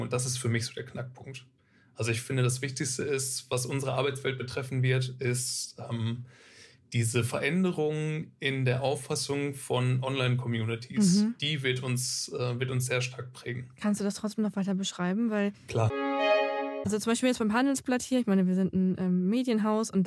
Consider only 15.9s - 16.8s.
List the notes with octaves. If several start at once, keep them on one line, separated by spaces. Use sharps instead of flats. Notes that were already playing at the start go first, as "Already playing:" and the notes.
Already playing: C#4 G#4
D#5